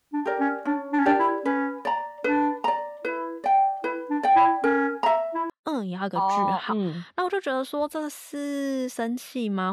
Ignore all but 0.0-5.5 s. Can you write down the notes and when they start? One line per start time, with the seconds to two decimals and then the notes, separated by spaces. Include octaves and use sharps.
0.13 D4
0.25 G4 A#4 D5
0.40 C#4
0.65 C#4 D4
0.93 D4
0.99 C#4
1.06 D4 G4 A#4 D5
1.19 E4
1.45 C#4 B4
1.85 D5 A#5
2.24 D4 B4
2.64 D5 A#5
3.05 E4 B4
3.44 D5 G5
3.84 E4 B4
4.10 D4
4.23 D5 G5
4.36 E4
4.63 C#4 A#4
5.03 E5 A#5
5.34 E4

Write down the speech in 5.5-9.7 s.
嗯，也要一个句号。哦嗯、那我就觉得说，这是生气吗？